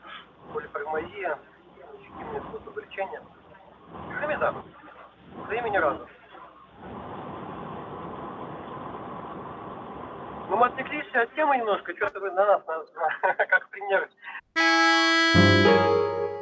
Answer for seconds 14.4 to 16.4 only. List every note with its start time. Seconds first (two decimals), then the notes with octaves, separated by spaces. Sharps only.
14.57 E4 G#5 C#6
15.34 G2 F3 G3
15.65 G#4 A#4 C#5